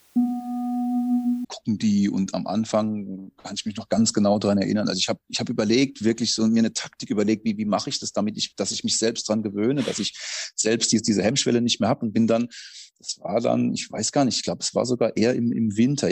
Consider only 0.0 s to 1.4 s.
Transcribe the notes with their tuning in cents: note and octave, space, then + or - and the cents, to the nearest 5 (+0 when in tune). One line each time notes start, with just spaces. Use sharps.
B3 -15